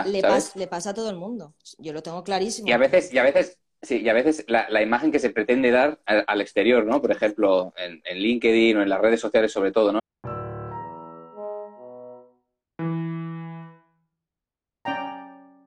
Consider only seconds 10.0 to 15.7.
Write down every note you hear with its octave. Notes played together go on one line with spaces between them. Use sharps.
D1 D5 E6
E2 A#5
G#3
B2
E3
C#4 D5 G5 A#5